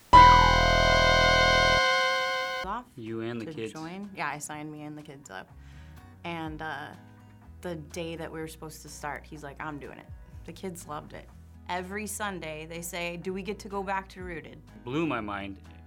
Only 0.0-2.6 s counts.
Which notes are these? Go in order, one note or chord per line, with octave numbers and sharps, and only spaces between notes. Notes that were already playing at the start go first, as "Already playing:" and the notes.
E1 C5 F#5 B5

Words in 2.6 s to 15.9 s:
off. You and the to kids. join. Yeah, I signed me and the kids up. And uh, the day that we were supposed to start, he's like, I'm doing it. The kids loved it. Every Sunday, they say, Do we get to go back to Rooted? Blew my mind.